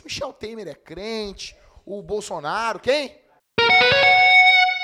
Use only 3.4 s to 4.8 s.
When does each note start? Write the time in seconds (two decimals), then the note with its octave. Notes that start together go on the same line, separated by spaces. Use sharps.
3.59 A#4
3.70 F#5
3.81 B4
3.92 C#5
4.03 F#5